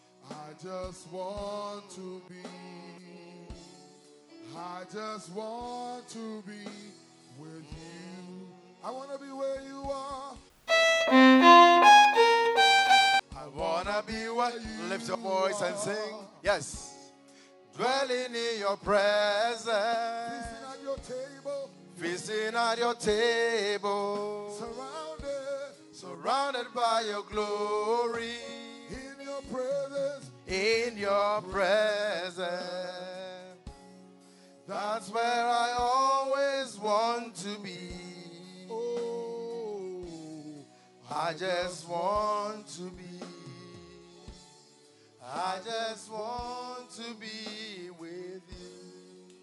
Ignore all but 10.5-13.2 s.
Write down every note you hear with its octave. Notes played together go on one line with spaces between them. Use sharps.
E5
C4
F4
G#5
A#4
G5
G5